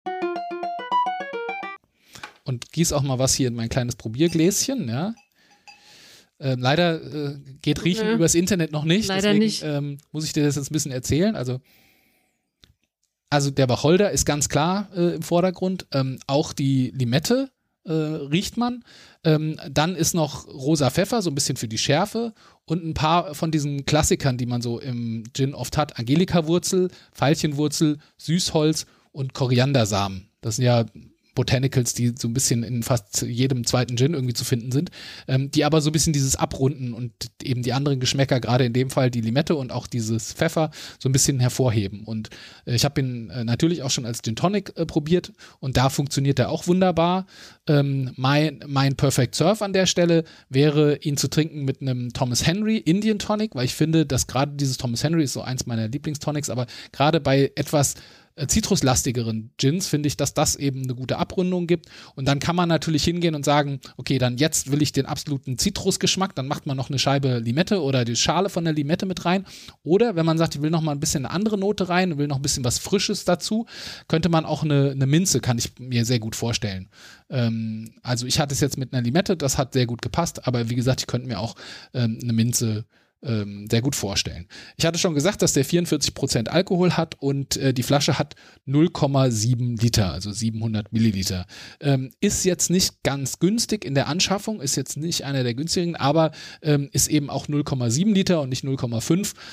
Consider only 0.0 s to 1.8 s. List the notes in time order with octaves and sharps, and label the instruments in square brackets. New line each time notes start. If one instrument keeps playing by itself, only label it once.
[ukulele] F#4
F4
F5
F4
F5
B4
B5
F#5
C#5
A#4
G5
G4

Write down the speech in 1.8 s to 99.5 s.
und gieße auch mal was hier in mein kleines Probiergläschen, ja. Ähm, leider äh, geht Riechen ja. übers Internet noch nicht. Leider deswegen, nicht. Ähm, muss ich dir das jetzt ein bisschen erzählen. Also, also der Wacholder ist ganz klar äh, im Vordergrund. Ähm, auch die Limette äh, riecht man. Ähm, dann ist noch rosa Pfeffer, so ein bisschen für die Schärfe und ein paar von diesen Klassikern, die man so im Gin oft hat. Angelika-Wurzel, Veilchenwurzel, Süßholz und Koriandersamen. Das sind ja Botanicals, die so ein bisschen in fast jedem zweiten Gin irgendwie zu finden sind, ähm, die aber so ein bisschen dieses Abrunden und eben die anderen Geschmäcker, gerade in dem Fall die Limette und auch dieses Pfeffer, so ein bisschen hervorheben. Und äh, ich habe ihn äh, natürlich auch schon als Gin Tonic äh, probiert und da funktioniert er auch wunderbar. Ähm, mein, mein Perfect Surf an der Stelle wäre, ihn zu trinken mit einem Thomas Henry Indian Tonic, weil ich finde, dass gerade dieses Thomas Henry ist so eins meiner Lieblingstonics, aber gerade bei etwas zitruslastigeren Gins finde ich, dass das eben eine gute Abrundung gibt. Und dann kann man natürlich hingehen und sagen, okay, dann jetzt will ich den absoluten Zitrusgeschmack, dann macht man noch eine Scheibe Limette oder die Schale von der Limette mit rein. Oder wenn man sagt, ich will noch mal ein bisschen eine andere Note rein, will noch ein bisschen was Frisches dazu, könnte man auch eine, eine Minze, kann ich mir sehr gut vorstellen. Ähm, also ich hatte es jetzt mit einer Limette, das hat sehr gut gepasst, aber wie gesagt, ich könnte mir auch ähm, eine Minze ähm, sehr gut vorstellen. Ich hatte schon gesagt, dass der 44% Alkohol hat und äh, die Flasche hat 0,7 Liter, also 700 Milliliter. Ähm, ist jetzt nicht ganz günstig in der Anschaffung, ist jetzt nicht einer der günstigen, aber ähm, ist eben auch 0,7 Liter und nicht 0,5